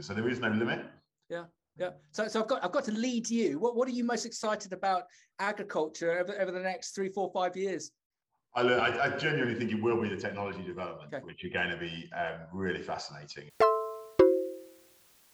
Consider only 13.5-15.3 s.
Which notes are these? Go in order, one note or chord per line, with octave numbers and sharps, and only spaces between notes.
A4 E5 C6 E6
E4 F#4 C5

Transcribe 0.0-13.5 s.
So there is no limit. Yeah. Yeah. So, so I've got I've got to lead you. What what are you most excited about agriculture over, over the next three, four, five years? I, I, genuinely think it will be the technology development, okay. which are going to be um, really fascinating.